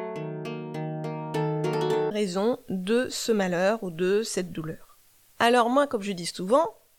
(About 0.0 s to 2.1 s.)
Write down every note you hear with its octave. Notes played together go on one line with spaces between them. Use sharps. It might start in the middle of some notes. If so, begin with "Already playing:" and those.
Already playing: F#3 A3
D#3
A#3
D#3
A#3
D#3 A4
F#3 A#3 A#4
A4
F#4
D#3 A4